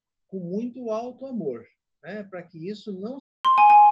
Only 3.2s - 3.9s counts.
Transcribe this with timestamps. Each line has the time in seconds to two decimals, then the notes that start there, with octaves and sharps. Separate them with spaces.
3.45 C6
3.58 G#5
3.70 G#5